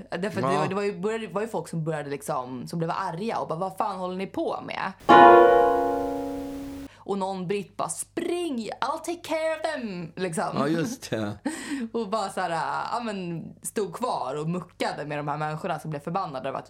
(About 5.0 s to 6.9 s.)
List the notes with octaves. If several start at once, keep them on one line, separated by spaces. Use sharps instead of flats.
C#4 F4 A#4 B4